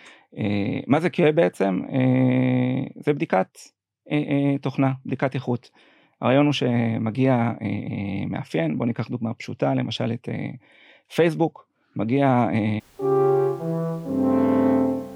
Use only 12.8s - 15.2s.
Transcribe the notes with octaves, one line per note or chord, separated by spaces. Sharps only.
C#3 C#4 F4 G4
E3
G2 C#3 A3 C4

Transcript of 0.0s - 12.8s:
אה, מה זה QA בעצם? אה, זה בדיקת אה, תוכנה, בדיקת איכות. הרעיון הוא שמגיע מאפיין, בוא ניקח דוגמה פשוטה, למשל את פייסבוק, מגיע